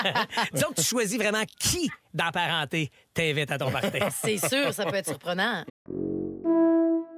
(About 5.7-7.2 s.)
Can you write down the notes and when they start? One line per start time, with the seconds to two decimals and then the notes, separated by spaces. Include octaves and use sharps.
5.86 F#1
6.45 E4